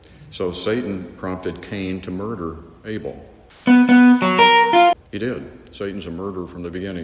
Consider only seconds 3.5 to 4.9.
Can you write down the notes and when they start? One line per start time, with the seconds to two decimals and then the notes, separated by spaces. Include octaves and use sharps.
3.67 B3
3.89 B3
4.22 F#3
4.39 A#4
4.73 F4